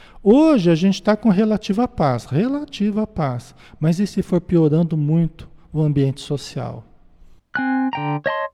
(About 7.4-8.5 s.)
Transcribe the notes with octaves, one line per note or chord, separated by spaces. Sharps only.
C4 G#5 F#6
D3 G5 A#5
C#5 D#5 A5 C6